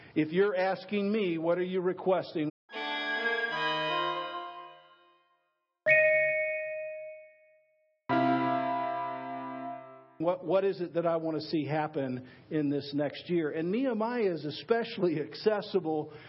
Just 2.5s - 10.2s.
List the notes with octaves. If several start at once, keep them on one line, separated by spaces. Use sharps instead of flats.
A3 D4 F#5 G#6
A#3
D#3 D#5 B5
F4 C5
D#5 A#6 C#7 D#7
C3 E4 F5 B5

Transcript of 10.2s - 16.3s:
What, what is it that I want to see happen in this next year? And Nehemiah is especially accessible